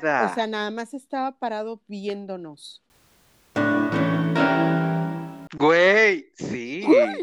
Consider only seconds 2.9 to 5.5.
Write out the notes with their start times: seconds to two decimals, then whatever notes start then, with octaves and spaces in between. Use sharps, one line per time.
3.56 A2 D4
3.92 E3 A3 C#4
4.36 E3 G3 C#4 E4 A#4